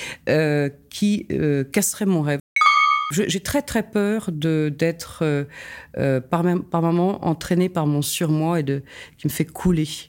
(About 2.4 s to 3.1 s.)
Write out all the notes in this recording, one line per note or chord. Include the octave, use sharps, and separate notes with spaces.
D6 D#6 C#7